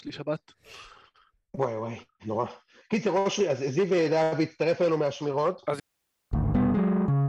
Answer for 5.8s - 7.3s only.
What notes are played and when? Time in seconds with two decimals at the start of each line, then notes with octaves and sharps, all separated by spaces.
6.33 D1 G#1 D2
6.54 F1 B2 G3 B3
6.74 F#3 G#3
7.08 C#3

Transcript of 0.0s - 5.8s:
לי שבת. וואי וואי, נורא. קיצר, אושרי, אז זיו דאב הצטרף אלינו מהשמירות. אז